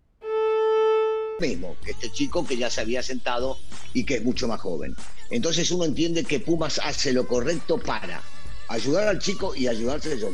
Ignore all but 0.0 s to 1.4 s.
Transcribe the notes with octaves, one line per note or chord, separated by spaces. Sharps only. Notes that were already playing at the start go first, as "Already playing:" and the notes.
A4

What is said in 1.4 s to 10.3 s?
mismo que este chico que ya se había sentado y que es mucho más joven. Entonces uno entiende que Pumas hace lo correcto para ayudar al chico y ayudarse ellos